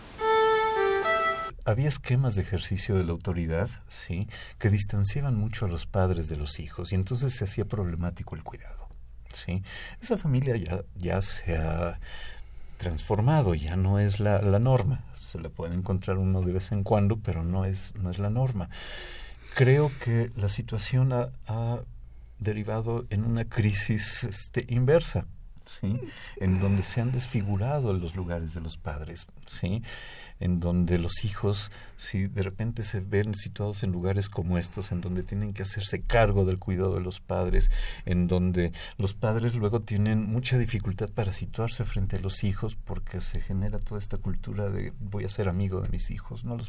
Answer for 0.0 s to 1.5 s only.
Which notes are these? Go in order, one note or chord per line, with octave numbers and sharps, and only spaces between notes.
A4
G4
E5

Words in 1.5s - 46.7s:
había esquemas de ejercicio de la autoridad, sí, que distanciaban mucho a los padres de los hijos y entonces se hacía problemático el cuidado. Sí, esa familia ya, ya se ha transformado, ya no es la, la norma. Se le puede encontrar uno de vez en cuando, pero no es, no es la norma. Creo que la situación ha, ha derivado en una crisis este, inversa. ¿sí? en donde se han desfigurado los lugares de los padres, ¿sí? En donde los hijos, si de repente se ven situados en lugares como estos, en donde tienen que hacerse cargo del cuidado de los padres, en donde los padres luego tienen mucha dificultad para situarse frente a los hijos porque se genera toda esta cultura de voy a ser amigo de mis hijos, no, los